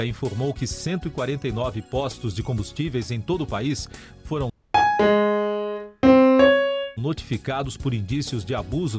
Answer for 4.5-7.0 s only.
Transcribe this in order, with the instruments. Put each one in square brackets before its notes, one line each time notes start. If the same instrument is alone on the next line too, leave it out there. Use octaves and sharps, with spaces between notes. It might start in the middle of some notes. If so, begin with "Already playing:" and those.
[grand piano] G#5
G#3
C4
C#5